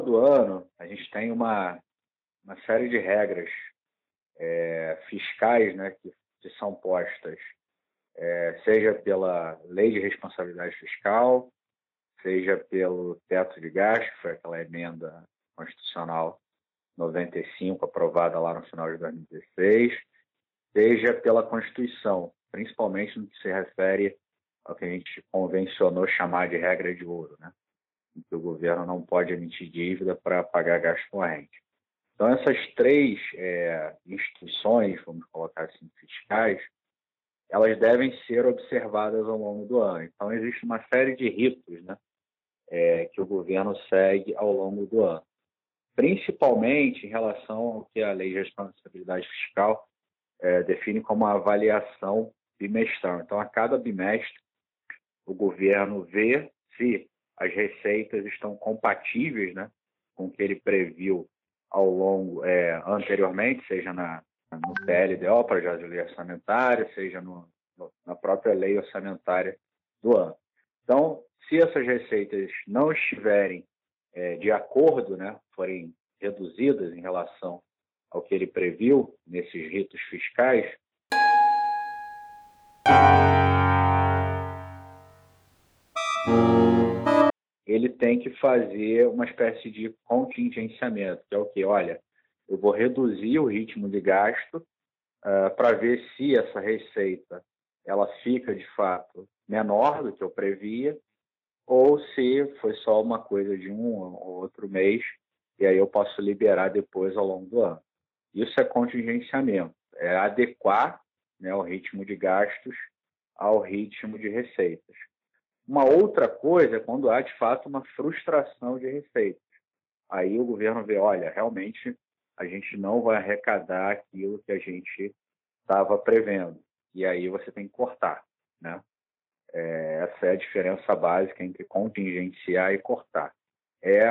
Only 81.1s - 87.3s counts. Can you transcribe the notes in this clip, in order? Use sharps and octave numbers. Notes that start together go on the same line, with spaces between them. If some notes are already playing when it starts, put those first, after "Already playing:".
G#5
F#2 C#3 F#5 G5
E5 D6 D#6
F#2 A#2
D4 E4 D#5